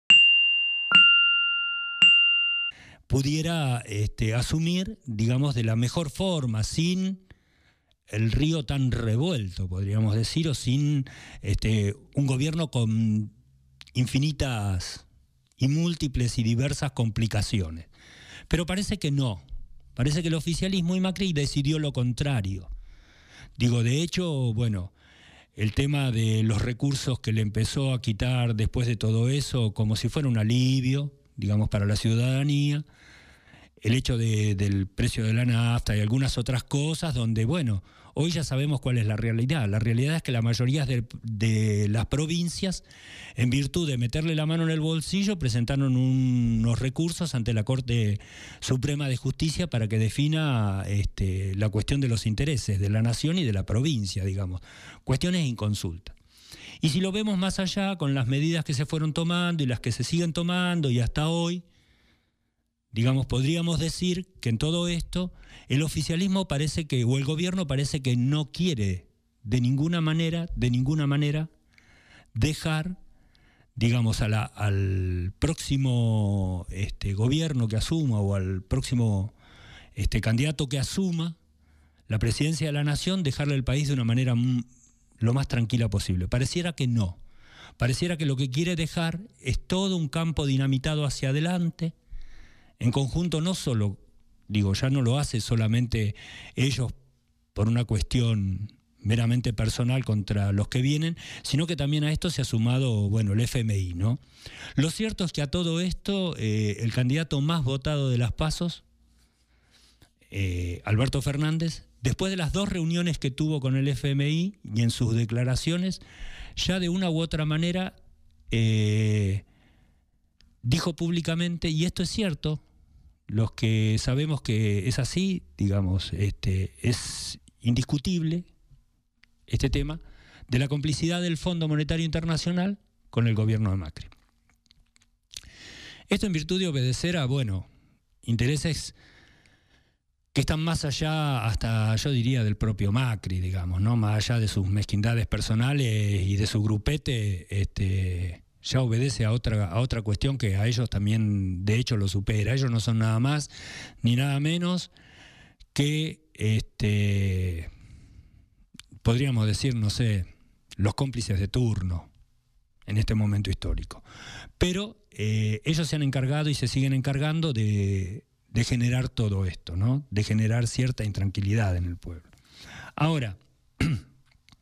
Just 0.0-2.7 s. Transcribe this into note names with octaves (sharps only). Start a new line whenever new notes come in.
F7
F6 F7
F7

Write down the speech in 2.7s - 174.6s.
pudiera este, asumir, digamos, de la mejor forma, sin el río tan revuelto, podríamos decir, o sin este, un gobierno con infinitas y múltiples y diversas complicaciones. Pero parece que no. Parece que el oficialismo y Macri decidió lo contrario. Digo, de hecho, bueno, el tema de los recursos que le empezó a quitar después de todo eso como si fuera un alivio, digamos, para la ciudadanía, el hecho del precio de la nafta y algunas otras cosas donde, bueno, hoy ya sabemos cuál es la realidad. La realidad es que la mayoría de, las provincias, en virtud de meterle la mano en el bolsillo, presentaron unos recursos ante la Corte Suprema de Justicia para que defina este, la cuestión de los intereses de la nación y de la provincia, digamos. Cuestiones inconsultas. Y si lo vemos más allá con las medidas que se fueron tomando y las que se siguen tomando y hasta hoy, Digamos, podríamos decir que en todo esto el oficialismo parece que, o el gobierno parece que no quiere de ninguna manera, de ninguna manera, dejar, digamos, al próximo este, gobierno que asuma o al próximo este, candidato que asuma la presidencia de la nación, dejarle el país de una manera lo más tranquila posible. Pareciera que no. Pareciera que lo que quiere dejar es todo un campo dinamitado hacia adelante, en conjunto no solo Digo, ya no lo hace solamente ellos por una cuestión meramente personal contra los que vienen, sino que también a esto se ha sumado, bueno, el FMI, ¿no? Lo cierto es que a todo esto, eh, el candidato más votado de las pasos, eh, Alberto Fernández, después de las dos reuniones que tuvo con el FMI y en sus declaraciones, ya de una u otra manera eh, dijo públicamente, y esto es cierto, los que sabemos que es así, digamos, este, es indiscutible este tema, de la complicidad del Fondo Monetario Internacional con el gobierno de Macri. Esto en virtud de obedecer a, bueno, intereses que están más allá, hasta yo diría, del propio Macri, digamos, ¿no? Más allá de sus mezquindades personales y de su grupete, este, ya obedece a otra, a otra cuestión que a ellos también, de hecho, lo supera. Ellos no son nada más ni nada menos que, este, podríamos decir, no sé, los cómplices de turno en este momento histórico. Pero eh, ellos se han encargado y se siguen encargando de, de generar todo esto, ¿no? De generar cierta intranquilidad en el pueblo. Ahora,